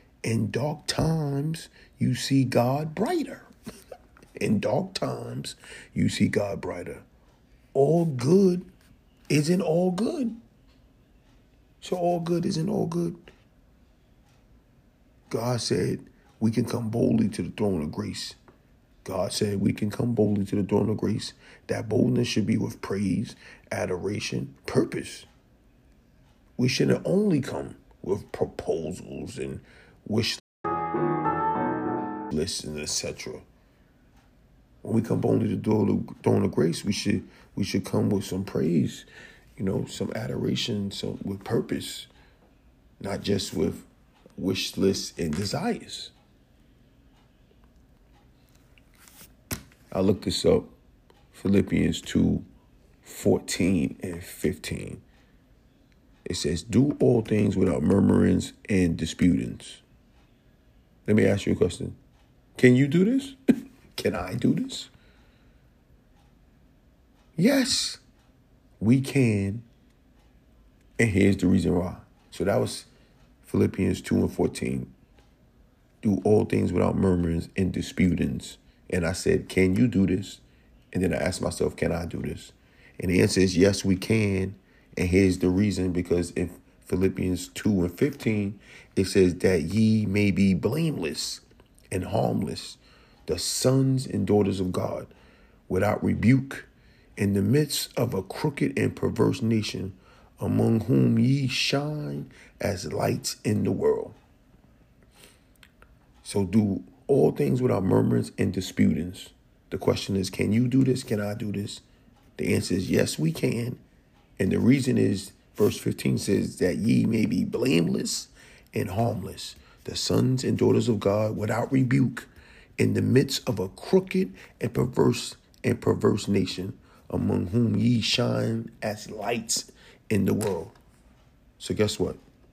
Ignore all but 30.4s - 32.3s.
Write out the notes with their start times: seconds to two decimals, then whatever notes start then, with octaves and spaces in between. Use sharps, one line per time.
30.64 E2 G#4
30.94 D#3 F#3 B3 F#4
31.25 E2 A4
31.55 B2 F#3 B3 D#4
31.85 G#2